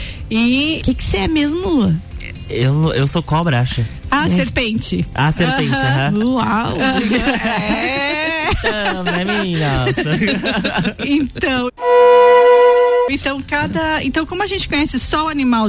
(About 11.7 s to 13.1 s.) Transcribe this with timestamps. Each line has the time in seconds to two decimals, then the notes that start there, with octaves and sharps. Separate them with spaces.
11.81 B4 F5